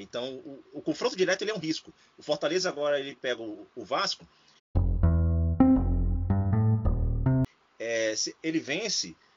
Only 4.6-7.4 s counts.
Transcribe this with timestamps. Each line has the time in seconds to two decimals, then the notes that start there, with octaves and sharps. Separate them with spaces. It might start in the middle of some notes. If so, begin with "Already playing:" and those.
4.75 F1
5.03 E2
5.60 C4
5.76 F1
6.30 G2
6.53 A2
6.85 D#1
7.26 C3